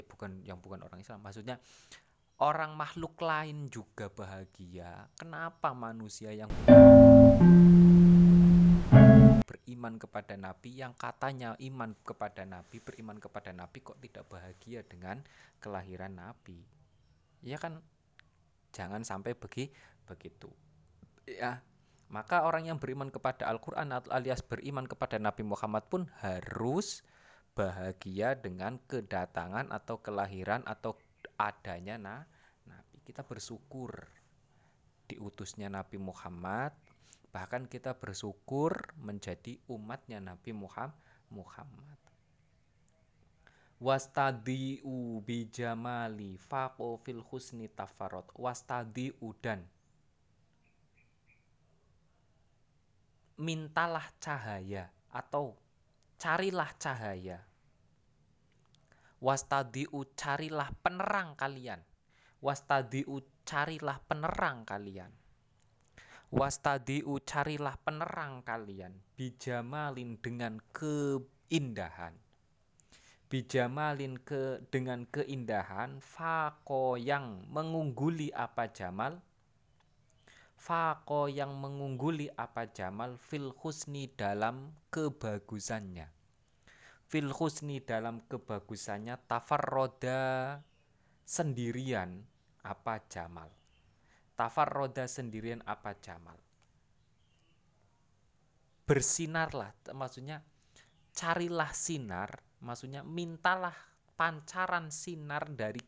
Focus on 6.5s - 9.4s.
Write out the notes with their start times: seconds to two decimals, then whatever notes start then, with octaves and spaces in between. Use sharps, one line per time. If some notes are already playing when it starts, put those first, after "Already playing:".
6.68 E2 A2 C4 D5
7.41 F3
8.92 D2 C3 G#3 A3 C#5 E5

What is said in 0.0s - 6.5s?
bukan yang bukan orang Islam maksudnya orang makhluk lain juga bahagia. Kenapa manusia yang